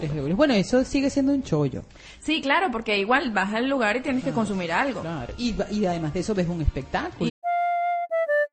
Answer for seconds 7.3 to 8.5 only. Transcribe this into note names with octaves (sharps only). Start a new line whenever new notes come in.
F5
E5
D5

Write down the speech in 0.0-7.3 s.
tres euros. Bueno, eso sigue siendo un chollo. Sí, claro, porque igual vas al lugar y tienes que consumir algo. Claro. Y, además de eso ves un espectáculo.